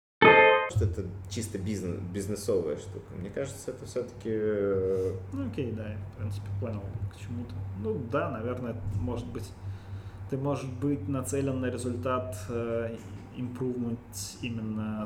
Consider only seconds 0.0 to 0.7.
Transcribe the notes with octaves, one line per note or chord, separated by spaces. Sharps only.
A4 C5 D#5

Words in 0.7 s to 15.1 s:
что это чисто бизнес, бизнесовая штука. Мне кажется, это все-таки... Э, ну, окей, да, я, в принципе, понял к чему-то. Ну, да, наверное, может быть, ты можешь быть нацелен на результат, э, именно